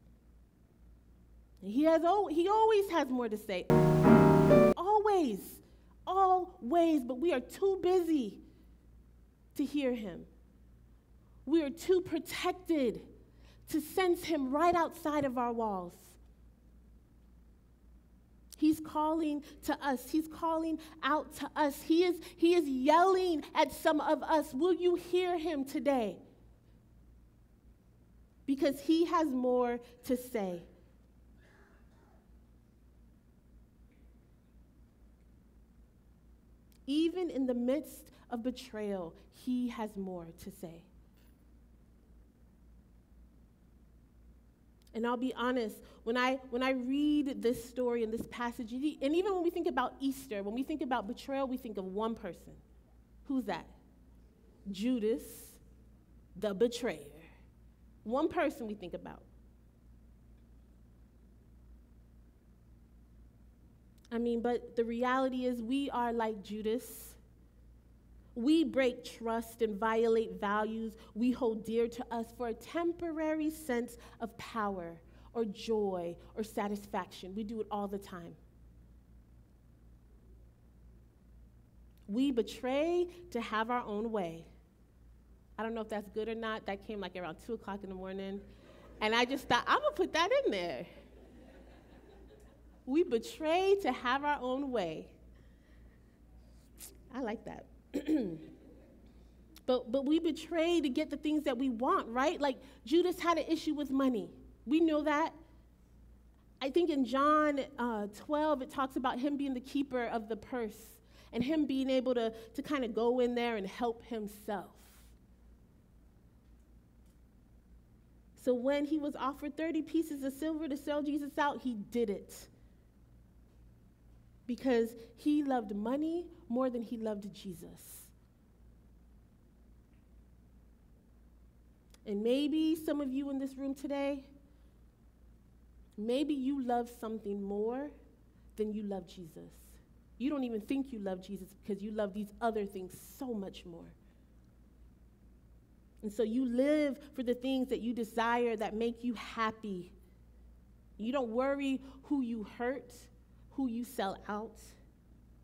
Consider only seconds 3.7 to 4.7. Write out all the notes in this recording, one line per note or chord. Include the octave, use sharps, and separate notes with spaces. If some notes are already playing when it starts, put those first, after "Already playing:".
Already playing: D#2 D#3 F#3 A#3
F#2 D#3 G3 A#3
B2 F#3 A3 D5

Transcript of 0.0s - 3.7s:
He, has, he always has more to say.